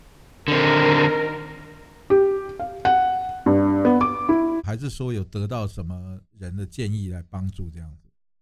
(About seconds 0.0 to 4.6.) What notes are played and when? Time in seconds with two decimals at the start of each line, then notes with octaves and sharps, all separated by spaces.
0.48 D3 D#3 C4 A#4
2.10 G4
2.59 F5
2.85 F#5
3.46 G2
3.85 B3
4.01 D6
4.29 E4